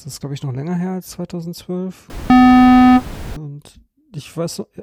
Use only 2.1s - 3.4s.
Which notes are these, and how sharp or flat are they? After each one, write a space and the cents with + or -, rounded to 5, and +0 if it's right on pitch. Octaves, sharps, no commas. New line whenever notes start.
B3 +35